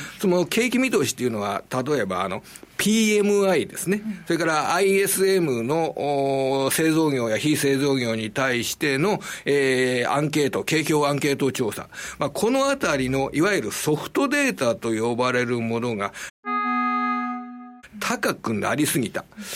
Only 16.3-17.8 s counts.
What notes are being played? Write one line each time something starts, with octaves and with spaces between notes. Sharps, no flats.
B3 G#4
B3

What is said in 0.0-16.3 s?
その景気見通しっていうのは、例えば、あの、PMI ですね。それから ISM の製造業や非製造業に対しての、えー、アンケート、景況アンケート調査。まあ、このあたりの、いわゆるソフトデータと呼ばれるものが